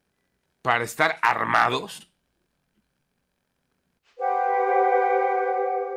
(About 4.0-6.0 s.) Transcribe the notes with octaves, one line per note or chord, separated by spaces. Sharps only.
G4 B4 C5 F#5